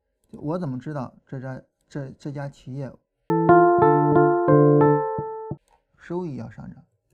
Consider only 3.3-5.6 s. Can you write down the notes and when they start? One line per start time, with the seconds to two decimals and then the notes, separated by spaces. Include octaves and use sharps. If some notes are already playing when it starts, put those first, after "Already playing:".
Already playing: E3 A4
3.49 F4
3.82 D3 A4
4.16 F4
4.48 D3 C5
4.81 A4